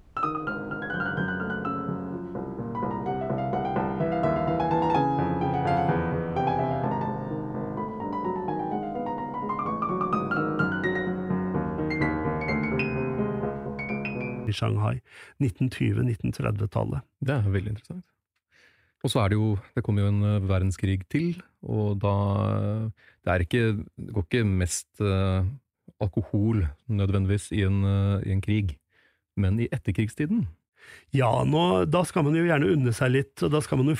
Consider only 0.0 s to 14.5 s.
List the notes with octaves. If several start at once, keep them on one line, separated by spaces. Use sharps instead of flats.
E6
D#3 D#6
D#6
G#1 F6
D#3 F6
G#6
F#6
F#2 G6
F6
F#6
F#2 G6
F#6
A3 F6
F#6
C#3 E6
F#2
F3
C2
A#2
B5
C2
A#5
C3 F#5
E5
C2
F5
C2 F#5
G5
C2 A5
E3 E5
F5
D#2 E5
F5
E3 F5
G#5
E3 A5
A#5
A5
C#3 G#5
F2
C#3 G5
F#5
F2 F5
F#5
E2
E2
C3 G5
G#5
C3 E5
F5
G#1 A5
A#5
A5
G#1
D#3
G#1
A3 B5
B5
G2 A#5
B5
F#3 A#5
A5
D#3 G#5
G5
G#3 F#5
F5
B3 F5
A#5
B3 A#5
B5
G#3
C6
D6
A1 C#6
D6
F#3 C#6
D6
G#2 D#6
F6
D#3 E6
F#2 F6
F#6
F#3 A#6
A#6
F#3
F#2
D#2
D#3
C7
D#2 B6
D#2
C#7
D2 C7
C#7
C3
D#7
C3
G#3
C#2
C#2
C#7
C#2 D7
D#7
B2
D7